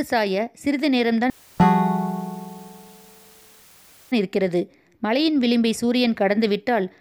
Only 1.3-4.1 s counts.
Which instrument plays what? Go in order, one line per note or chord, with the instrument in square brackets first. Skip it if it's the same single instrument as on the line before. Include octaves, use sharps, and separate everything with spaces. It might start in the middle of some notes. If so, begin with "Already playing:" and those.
[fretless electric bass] F3 G3 [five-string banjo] A3 F#4 G#4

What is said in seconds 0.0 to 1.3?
சாய சிறிது நேரம்தான்